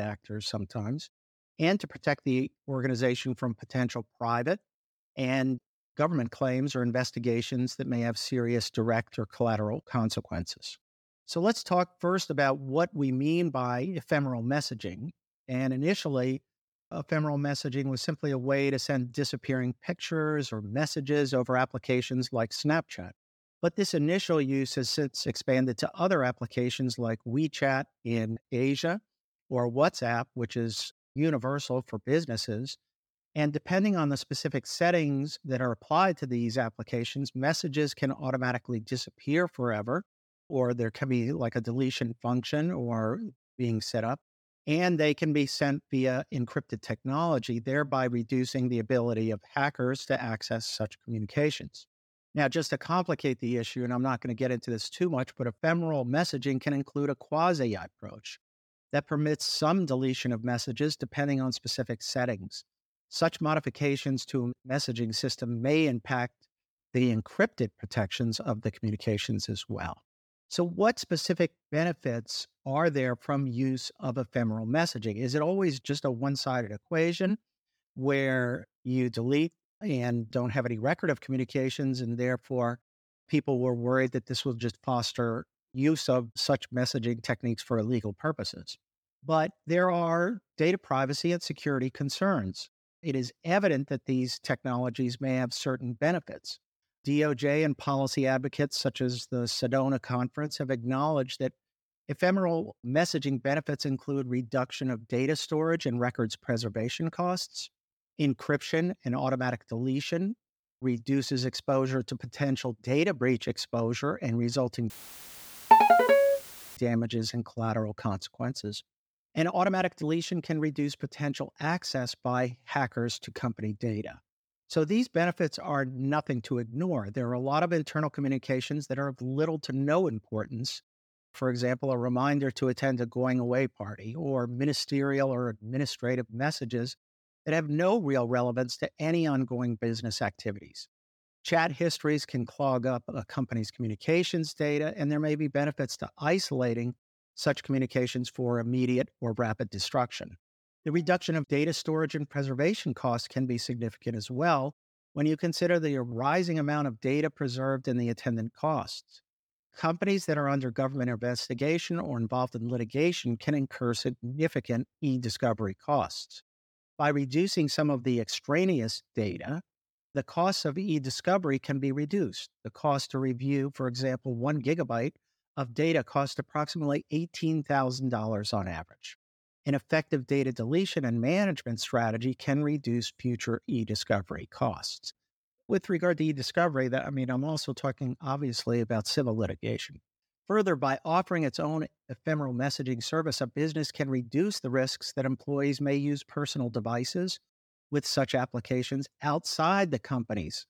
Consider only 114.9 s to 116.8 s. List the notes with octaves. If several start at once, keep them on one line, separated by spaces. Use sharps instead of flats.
A5
G#5
F5
B4
C#5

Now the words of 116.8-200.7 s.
damages and collateral consequences. And automatic deletion can reduce potential access by hackers to company data. So these benefits are nothing to ignore. There are a lot of internal communications that are of little to no importance. For example, a reminder to attend a going away party or ministerial or administrative messages that have no real relevance to any ongoing business activities. Chat histories can clog up a company's communications data, and there may be benefits to isolating such communications for immediate or rapid destruction. The reduction of data storage and preservation costs can be significant as well when you consider the rising amount of data preserved and the attendant costs. companies that are under government investigation or involved in litigation can incur significant e discovery costs. By reducing some of the extraneous data, the cost of e discovery can be reduced. The cost to review, for example, one gigabyte of data costs approximately $18,000 on average. An effective data deletion and management strategy can reduce future e discovery costs with regard to e-discovery, I mean, I'm also talking obviously about civil litigation. Further, by offering its own ephemeral messaging service, a business can reduce the risks that employees may use personal devices with such applications outside the company's